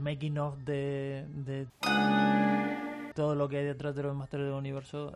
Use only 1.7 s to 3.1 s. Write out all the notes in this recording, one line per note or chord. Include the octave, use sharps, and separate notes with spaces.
C#2 A#3 D4 F#5 G#5 D#6